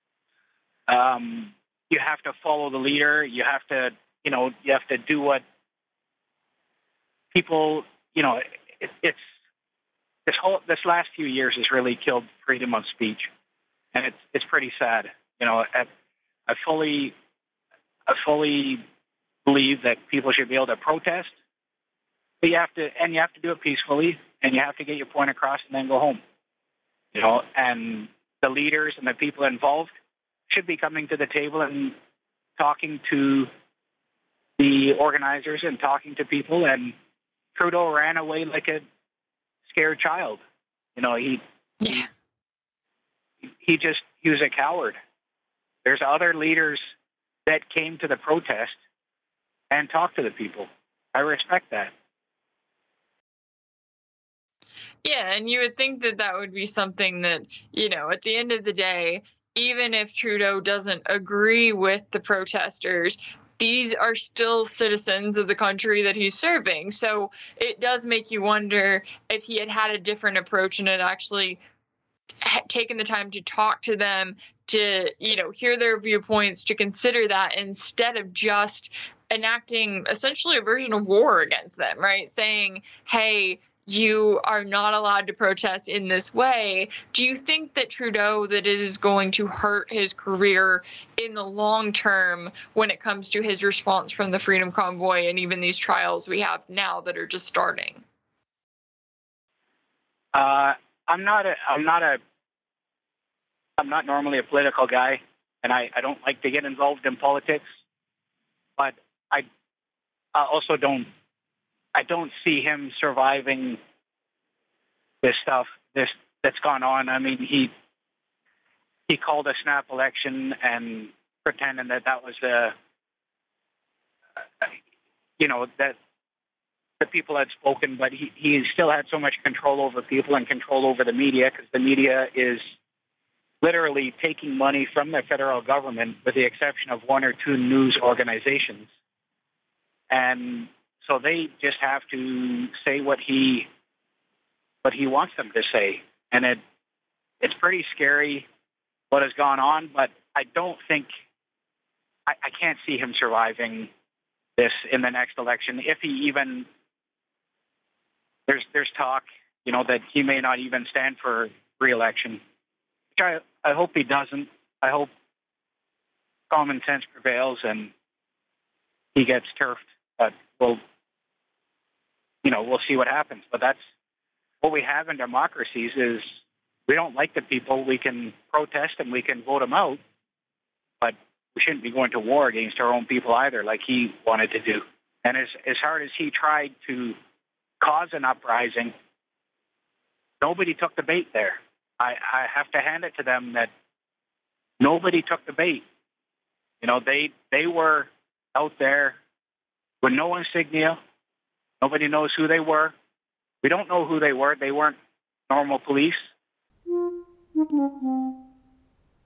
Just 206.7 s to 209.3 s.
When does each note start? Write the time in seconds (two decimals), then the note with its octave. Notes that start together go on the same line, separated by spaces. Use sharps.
206.87 F4
207.55 D#4
207.71 D4
207.78 C#4
208.01 C4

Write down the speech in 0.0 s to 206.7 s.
um, you have to follow the leader. You have to, you know, you have to do what people, you know, it, it's this whole this last few years has really killed freedom of speech, and it's it's pretty sad. You know, I, I fully I fully believe that people should be able to protest, but you have to and you have to do it peacefully, and you have to get your point across, and then go home. You know, and the leaders and the people involved should be coming to the table and talking to the organizers and talking to people. And Trudeau ran away like a scared child. You know, he yeah. he, he just he was a coward. There's other leaders that came to the protest and talked to the people. I respect that. Yeah, and you would think that that would be something that, you know, at the end of the day, even if Trudeau doesn't agree with the protesters, these are still citizens of the country that he's serving. So it does make you wonder if he had had a different approach and had actually taken the time to talk to them, to, you know, hear their viewpoints, to consider that instead of just enacting essentially a version of war against them, right? Saying, hey, you are not allowed to protest in this way. Do you think that Trudeau that it is going to hurt his career in the long term when it comes to his response from the Freedom Convoy and even these trials we have now that are just starting? Uh, I'm not a I'm not a I'm not normally a political guy and I, I don't like to get involved in politics. But I I also don't I don't see him surviving this stuff this that's gone on. I mean, he he called a snap election and pretending that that was the uh, you know that the people had spoken, but he he still had so much control over people and control over the media because the media is literally taking money from the federal government, with the exception of one or two news organizations, and so they just have to say what he what he wants them to say, and it it's pretty scary what has gone on. But I don't think I, I can't see him surviving this in the next election if he even there's there's talk you know that he may not even stand for reelection which I, I hope he doesn't I hope common sense prevails and he gets turfed but we'll you know, we'll see what happens. But that's what we have in democracies is we don't like the people. We can protest and we can vote them out, but we shouldn't be going to war against our own people either, like he wanted to do. And as as hard as he tried to cause an uprising, nobody took the bait there. I, I have to hand it to them that nobody took the bait. You know, they they were out there with no insignia, Nobody knows who they were. We don't know who they were. They weren't normal police.